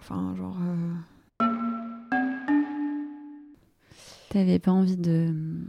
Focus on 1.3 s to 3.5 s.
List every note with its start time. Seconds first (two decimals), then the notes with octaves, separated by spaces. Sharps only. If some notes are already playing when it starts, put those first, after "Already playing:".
1.40 A#3
2.12 C4
2.48 D4